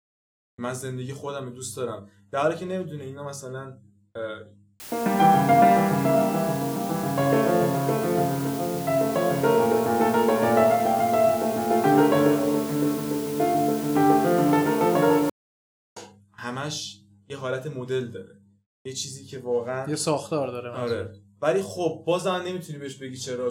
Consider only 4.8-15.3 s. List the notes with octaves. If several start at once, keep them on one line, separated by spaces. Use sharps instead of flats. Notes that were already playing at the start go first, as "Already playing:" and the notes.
A#3
G3
E3 G5
C#3
A#3 F5
G3
E3
C#3
A#3 E5
G3
E3
C#3
A#3
G3
E3
C#3
C#3 C#5
A3
F3
C#3
C#3
A3
F3
C#3
C#3
A3
F3
C#3
C#3 E5
A3
F3 C#5
C#3
A3 A#4
A#2
A3
A#2
A3 A4
A#2 A#4
A3 C#5
A#2 D5
A3 E5
A#2 F5
A3 G5
A#2 F5
A3 E5
A#2
A3
A#2
A3 F4
D3 G4
A3 A#4
D3 C#5
A3
D3
A3
D3
A3
D3
A3
D3
A3 F4
D3
A3
D3
D3 G4
A3
F3
D3
D3 A4
A3 A#4
F3 A4
D3 C#5
A#4
D3 A4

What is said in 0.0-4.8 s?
من زندگی خودم دوست دارم. در حالی که نمی‌دونه اینا مثلا